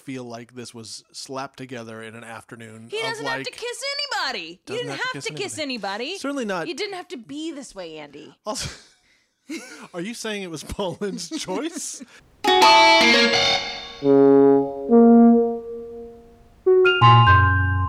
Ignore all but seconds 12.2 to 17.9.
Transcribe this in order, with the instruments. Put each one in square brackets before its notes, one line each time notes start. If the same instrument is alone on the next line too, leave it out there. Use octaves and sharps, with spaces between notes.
[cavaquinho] F#4 G#4
[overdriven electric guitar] E4 [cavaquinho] A5 C#6 D#6
[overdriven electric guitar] A#3 [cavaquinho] E4
[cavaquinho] C#5
[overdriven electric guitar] F5 F#5
[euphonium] C#3
A#3
[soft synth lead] F#4
[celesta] F6 D#7 F7
[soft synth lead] A#2 [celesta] G#5 C6 F7
[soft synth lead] F#2 [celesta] C6 G6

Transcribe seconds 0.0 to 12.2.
feel like this was slapped together in an afternoon. he doesn't have to kiss anybody. You didn't have, to kiss, anybody. Certainly not- You didn't have to be this way, Andy. Also, are you saying it was Paul Lynde's choice